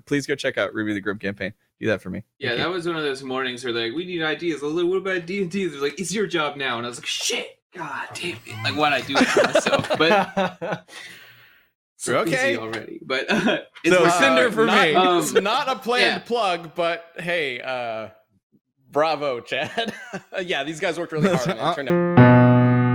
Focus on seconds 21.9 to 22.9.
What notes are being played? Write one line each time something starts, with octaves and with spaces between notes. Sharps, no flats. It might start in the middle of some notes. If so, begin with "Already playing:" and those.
Already playing: F3
B2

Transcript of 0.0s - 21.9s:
please go check out ruby the grim campaign do that for me Yeah, that was one of those mornings where like we need ideas. I was like, what about D and D? They're like, it's your job now, and I was like, shit, god damn it! Like, why'd I do it to myself? But so Okay. already. But uh, it's So like, Cinder for not, me. Um, it's not a planned yeah. plug, but hey, uh bravo, Chad. yeah, these guys worked really hard and it turned